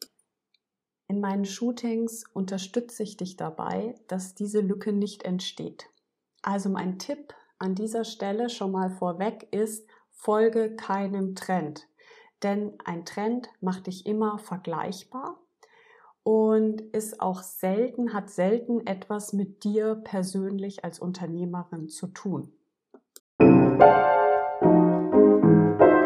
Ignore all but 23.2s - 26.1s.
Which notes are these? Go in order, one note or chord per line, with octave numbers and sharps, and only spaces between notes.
G1 C3 F#3 E4 A4 D#7
G#4 C5 D5 F5 F#5 A5
F3 D#4 F#4
G#3 C4 D#4
G#2 E3
D#4 F4 F#4 C5 E5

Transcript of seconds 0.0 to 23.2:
In meinen Shootings unterstütze ich dich dabei, dass diese Lücke nicht entsteht. Also mein Tipp an dieser Stelle schon mal vorweg ist, folge keinem Trend. Denn ein Trend macht dich immer vergleichbar und ist auch selten, hat selten etwas mit dir persönlich als Unternehmerin zu tun.